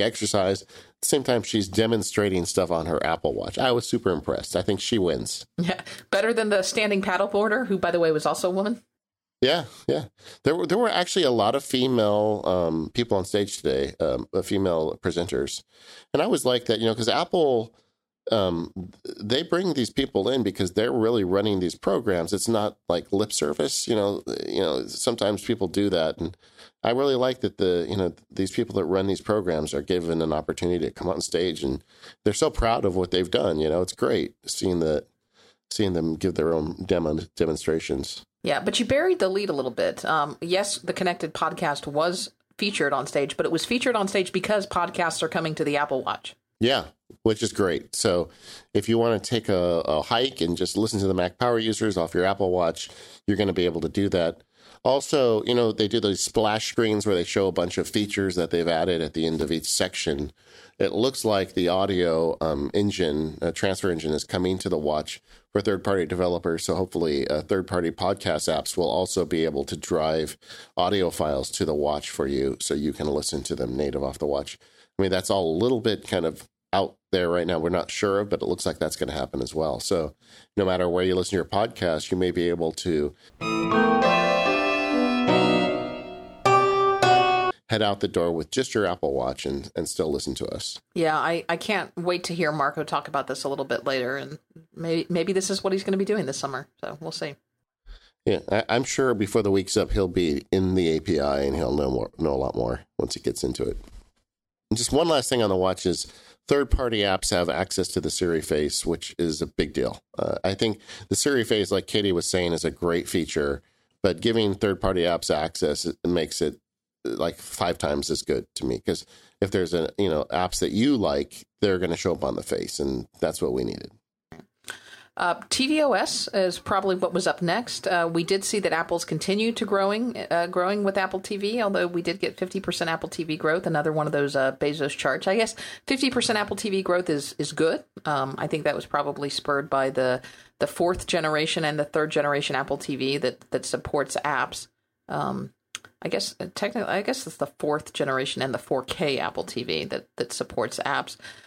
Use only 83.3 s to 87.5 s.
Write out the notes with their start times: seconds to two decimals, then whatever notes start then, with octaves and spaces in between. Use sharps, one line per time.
83.41 A2 E3 D#6
83.71 A3 B3 A#4 G5 C#6
84.02 F3 F4 C5 D5 E5
84.46 D4 G4 D5
84.93 B3
85.28 B2 F#3 D4 D#4 E5 F5
86.46 G4
87.02 F#4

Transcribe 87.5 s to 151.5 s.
head out the door with just your Apple Watch and, and still listen to us. Yeah, I, I can't wait to hear Marco talk about this a little bit later. And maybe, maybe this is what he's going to be doing this summer. So we'll see. Yeah, I, am sure before the week's up, he'll be in the API and he'll know more, know a lot more once he gets into it. And just one last thing on the watch is third party apps have access to the Siri face, which is a big deal. Uh, I think the Siri face, like Katie was saying, is a great feature, but giving third party apps access it makes it like five times as good to me because if there's a you know apps that you like they're going to show up on the face and that's what we needed uh, tvOS is probably what was up next. Uh, we did see that Apple's continue to growing, uh, growing with Apple TV. Although we did get 50% Apple TV growth, another one of those uh, Bezos charts. I guess 50% Apple TV growth is is good. Um, I think that was probably spurred by the the fourth generation and the third generation Apple TV that that supports apps. Um, I guess uh, technically, I guess it's the fourth generation and the 4K Apple TV that that supports apps.